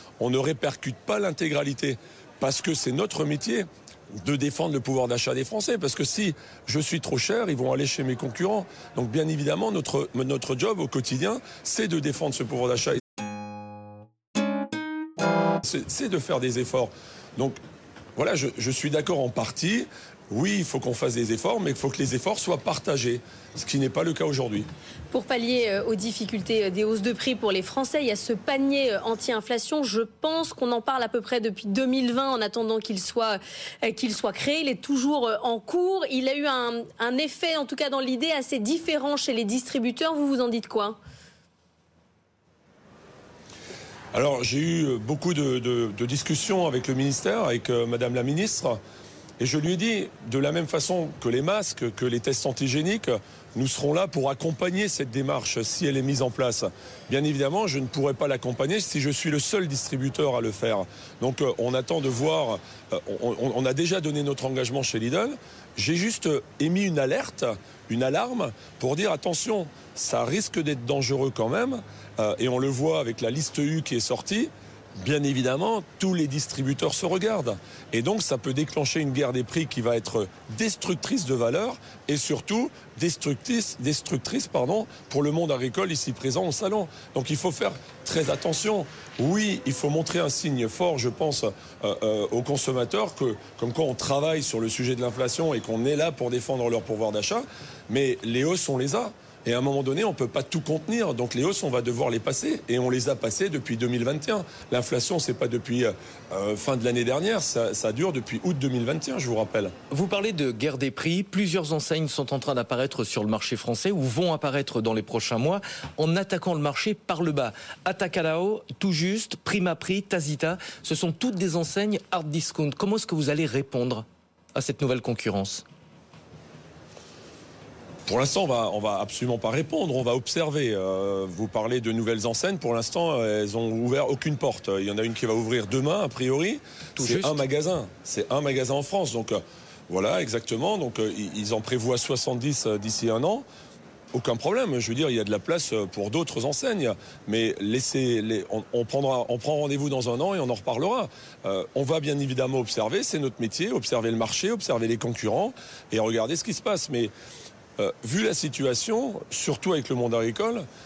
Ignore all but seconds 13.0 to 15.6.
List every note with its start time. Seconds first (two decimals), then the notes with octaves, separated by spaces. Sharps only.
13.18 G#2 G#5
14.35 G#3 C#4 D4
14.72 D#4
15.19 E3 F3 G3 F5 G#5